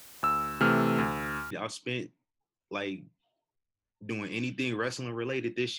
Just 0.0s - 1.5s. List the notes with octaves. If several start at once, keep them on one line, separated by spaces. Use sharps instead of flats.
D2 E6
C3 E3 A3 F6
D2